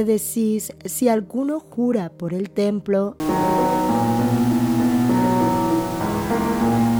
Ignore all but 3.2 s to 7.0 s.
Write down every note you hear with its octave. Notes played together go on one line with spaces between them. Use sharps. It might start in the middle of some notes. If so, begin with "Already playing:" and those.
Already playing: D#3
F#3
B3
A#2
B2
E4
B2
F#3
E3
E3
C#2
A#3
A#2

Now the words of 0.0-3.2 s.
decís, si alguno jura por el templo,